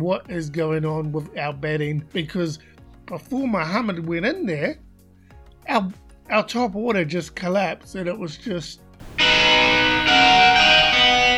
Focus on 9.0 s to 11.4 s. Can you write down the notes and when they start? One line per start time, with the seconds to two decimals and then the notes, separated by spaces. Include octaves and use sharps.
9.20 D#4 B4
10.07 A#4 F#5
10.56 D#5 G5
10.93 B3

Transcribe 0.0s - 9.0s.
What is going on with our betting?" Because before Mohammad went in there, our our top order just collapsed, and it was just